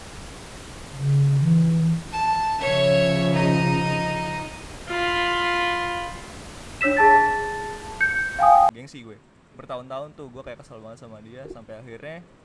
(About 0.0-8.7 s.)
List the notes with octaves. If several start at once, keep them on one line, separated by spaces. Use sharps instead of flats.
C#3
E3
A5
C#3 F3 C#5 E5
D#4 D#5
F4 B5
D4 C#5 E6 B6 E7
G#4 A5 A6
G6 C#7
F5 G5 G#5 D#6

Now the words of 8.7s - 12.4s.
Gengsi gue. Bertahun-tahun tuh gue kayak kesel banget sama dia sampai akhirnya